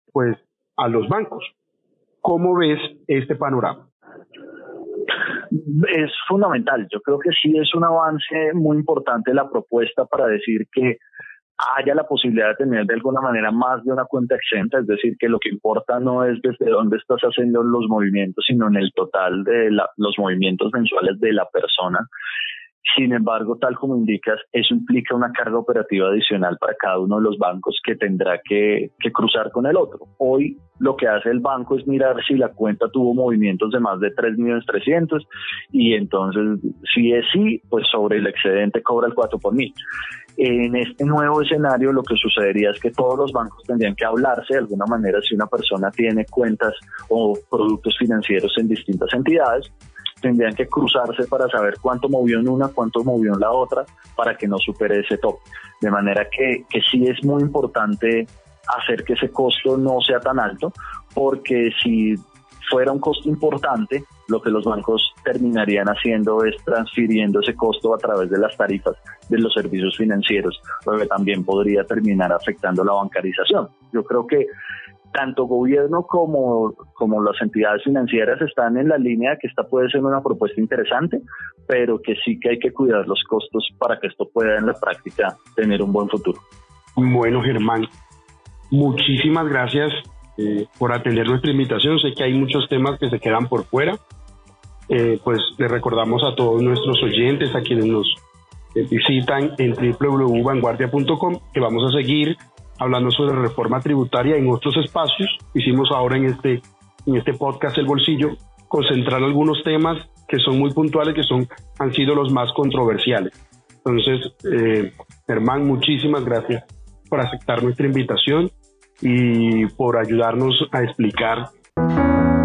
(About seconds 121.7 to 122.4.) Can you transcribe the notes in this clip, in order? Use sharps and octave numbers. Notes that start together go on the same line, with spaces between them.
E3 B3
E2 C#4
E2